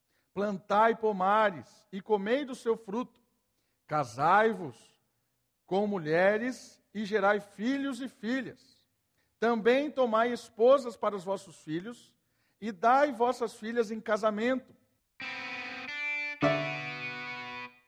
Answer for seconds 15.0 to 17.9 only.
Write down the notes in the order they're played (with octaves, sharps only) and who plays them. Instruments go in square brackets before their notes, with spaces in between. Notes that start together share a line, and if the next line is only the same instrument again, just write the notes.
[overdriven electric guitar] B3 C4
D4
[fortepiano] D3 D5 E5 [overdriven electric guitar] B3 F#4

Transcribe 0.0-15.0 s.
plantai pomares e comei do seu fruto, casai-vos com mulheres e gerai filhos e filhas. Também tomai esposas para os vossos filhos e dai vossas filhas em casamento,